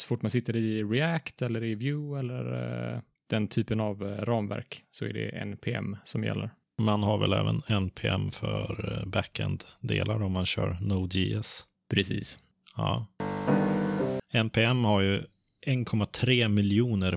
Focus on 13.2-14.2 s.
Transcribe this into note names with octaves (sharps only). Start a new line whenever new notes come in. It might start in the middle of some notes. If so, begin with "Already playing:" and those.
Already playing: G1
G1 G2 D#3 B3
C3 G3 C4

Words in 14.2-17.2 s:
NPM har ju 1,3 miljoner